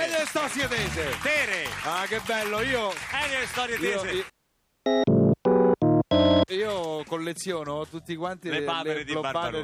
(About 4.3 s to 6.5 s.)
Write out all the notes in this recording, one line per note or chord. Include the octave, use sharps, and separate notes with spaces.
C4 G#4 E5 A#6
A2 C#3 F3 G3 A3
F#3 B3 G4 G#4 B4
A#2 D#3 D#4 F4
F#2 D4 D#4 C5 E5 G#6